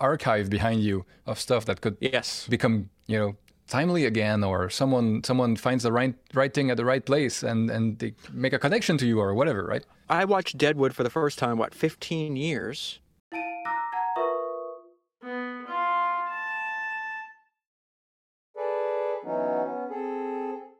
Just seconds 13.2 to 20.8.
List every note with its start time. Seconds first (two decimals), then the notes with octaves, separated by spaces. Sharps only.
13.32 E4 F5 A5 D7 D#7
13.65 A#5 D6 E6 F#6 A#6
13.92 F#5 A5 A#5 G#6
14.16 F4 A#4 B4 E5 C#6 D#6
15.23 B3
15.67 F4
16.29 A5
18.57 G#4 A4 B4 D5
19.24 E3 F#3 B3 C#4 D#4
19.63 B3 C#4
19.90 C4 G#4 A4